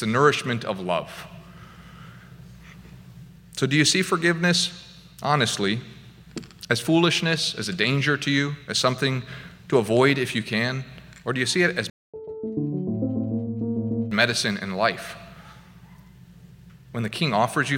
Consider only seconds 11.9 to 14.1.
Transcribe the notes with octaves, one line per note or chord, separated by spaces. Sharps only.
A4
A4
A3
D3
F#3
A2
C4
A2
A#3
A2
A#3
A2
A#3